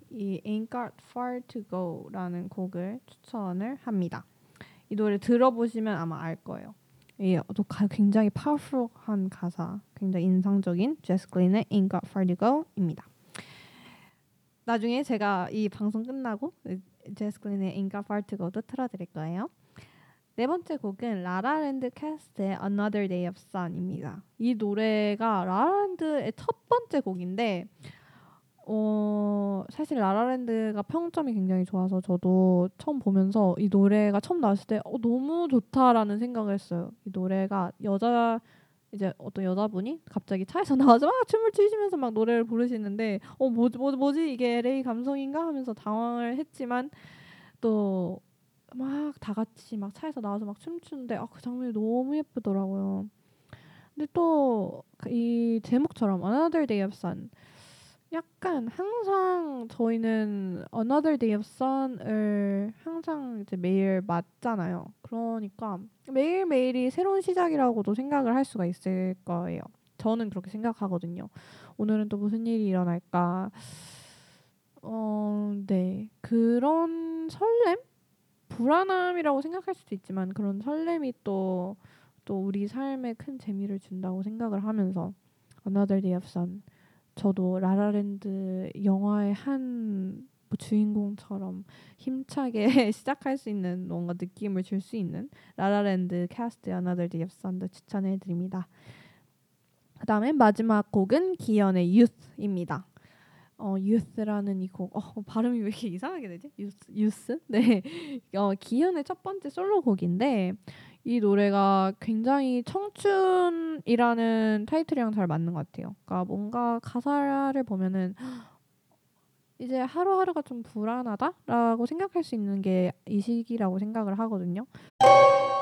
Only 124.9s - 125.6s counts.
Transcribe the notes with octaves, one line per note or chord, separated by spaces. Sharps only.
C5 C#5 G5